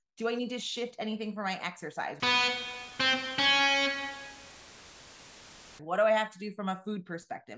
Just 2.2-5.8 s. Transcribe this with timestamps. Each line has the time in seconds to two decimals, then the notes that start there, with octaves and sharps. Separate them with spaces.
2.23 B3
3.00 C4
3.39 C#4